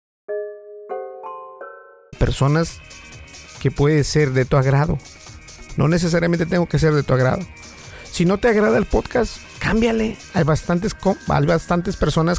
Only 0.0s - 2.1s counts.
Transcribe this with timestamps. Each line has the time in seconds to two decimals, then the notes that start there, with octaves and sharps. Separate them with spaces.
0.28 G#4 D#5
0.89 G4 A4 C5 F#5
1.23 A5 C6
1.61 A#4 B4 C#5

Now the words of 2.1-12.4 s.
personas que puede ser de tu agrado. No necesariamente tengo que ser de tu agrado. Si no te agrada el podcast, cámbiale. Hay bastantes, hay bastantes personas